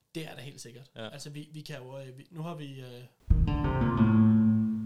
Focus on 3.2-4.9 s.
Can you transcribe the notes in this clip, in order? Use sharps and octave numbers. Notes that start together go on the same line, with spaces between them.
D#3
D3
C3
A#2
A2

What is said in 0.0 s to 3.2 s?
Det er der helt sikkert. Ja. Altså vi, vi kan jo, øh, vi, nu har vi øh,